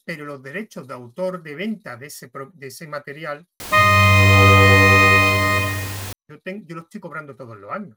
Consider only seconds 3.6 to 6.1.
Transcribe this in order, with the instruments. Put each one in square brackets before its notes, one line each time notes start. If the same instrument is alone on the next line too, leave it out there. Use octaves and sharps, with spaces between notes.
[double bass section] G2 [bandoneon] D#5 C6 D#6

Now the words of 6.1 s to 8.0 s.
yo, ten- yo lo estoy cobrando todos los años.